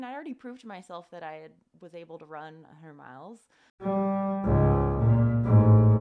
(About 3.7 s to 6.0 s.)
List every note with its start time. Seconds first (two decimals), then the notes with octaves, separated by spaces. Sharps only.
3.81 G3
4.44 C#2 G#2
4.97 A#2
5.44 A1 G#2